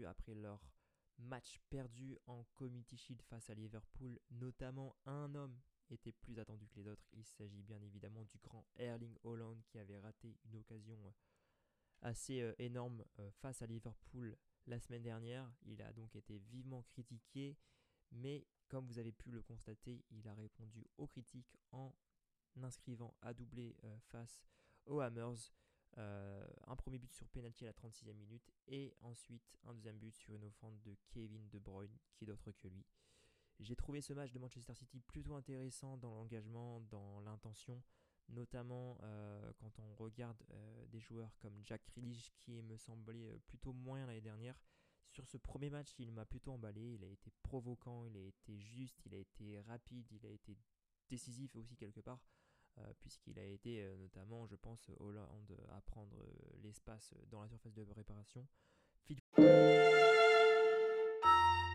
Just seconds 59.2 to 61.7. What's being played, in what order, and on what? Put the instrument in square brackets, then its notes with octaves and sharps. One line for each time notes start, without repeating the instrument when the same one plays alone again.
[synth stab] D#3 [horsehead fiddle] A4 [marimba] B4 C5 [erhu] F5
[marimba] F2 E6 [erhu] A#5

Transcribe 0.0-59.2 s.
après leur match perdu en Committee Shield face à Liverpool. Notamment un homme était plus attendu que les autres. Il s'agit bien évidemment du grand Erling Holland qui avait raté une occasion euh, assez euh, énorme euh, face à Liverpool la semaine dernière. Il a donc été vivement critiqué, mais comme vous avez pu le constater, il a répondu aux critiques en inscrivant à doubler face aux Hammers. Euh, un premier but sur penalty à la 36e minute et ensuite un deuxième but sur une offrande de Kevin De Bruyne qui est d'autre que lui. J'ai trouvé ce match de Manchester City plutôt intéressant dans l'engagement, dans l'intention, notamment euh, quand on regarde euh, des joueurs comme Jack Grealish qui me semblait plutôt moyen l'année dernière. Sur ce premier match, il m'a plutôt emballé, il a été provoquant, il a été juste, il a été rapide, il a été décisif aussi quelque part. Euh, puisqu'il a été euh, notamment, je pense, Hollande à prendre euh, l'espace dans la surface de réparation. Phil